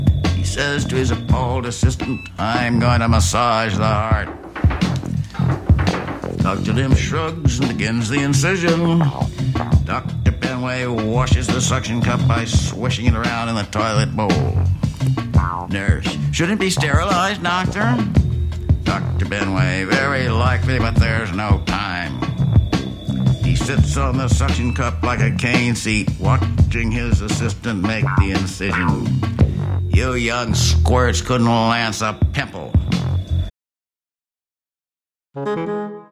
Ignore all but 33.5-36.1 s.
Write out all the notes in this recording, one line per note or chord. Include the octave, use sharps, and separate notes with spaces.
C#3
G#3
E3
G#3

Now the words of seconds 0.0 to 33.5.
He says to his appalled assistant, I'm going to massage the heart. Dr. Limp shrugs and begins the incision. Dr. Benway washes the suction cup by swishing it around in the toilet bowl. Nurse, should it be sterilized, doctor? Dr. Benway, very likely, but there's no time. He sits on the suction cup like a cane seat, watching his assistant make the incision. You young squirts couldn't lance a pimple.